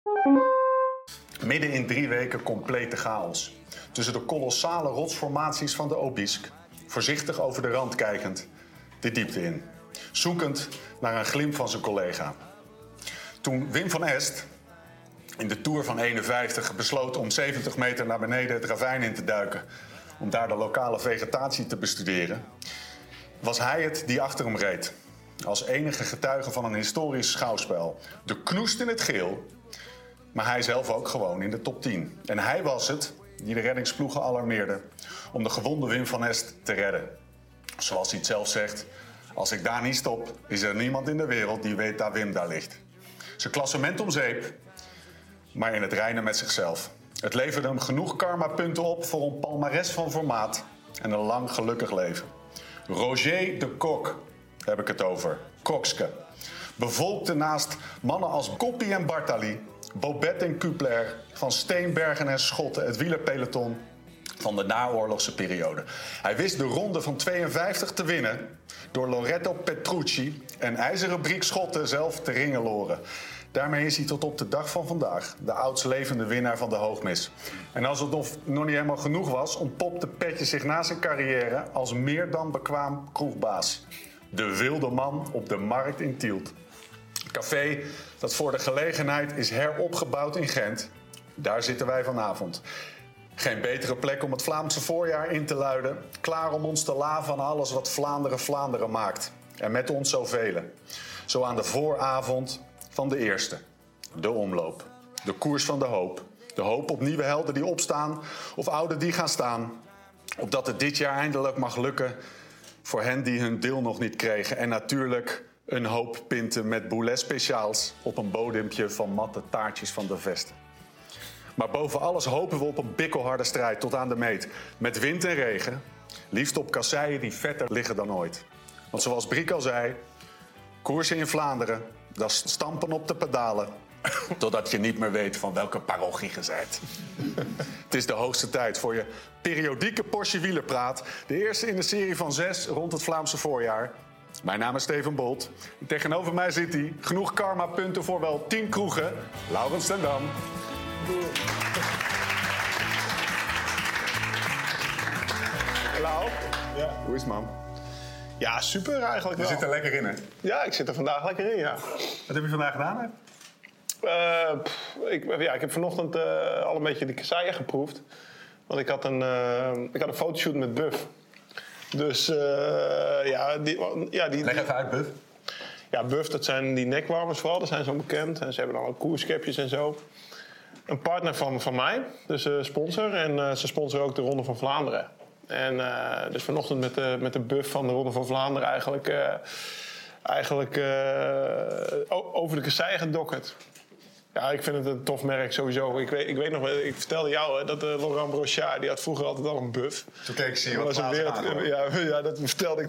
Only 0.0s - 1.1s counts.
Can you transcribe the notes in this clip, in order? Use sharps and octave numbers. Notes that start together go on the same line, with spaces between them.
G#4
G5
C#4
C5